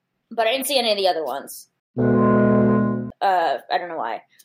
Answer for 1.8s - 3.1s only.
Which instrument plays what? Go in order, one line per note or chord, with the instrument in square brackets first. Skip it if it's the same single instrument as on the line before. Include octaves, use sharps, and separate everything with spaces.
[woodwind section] D2 G#3 [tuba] B2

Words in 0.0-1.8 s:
but I didn't see any of the other ones.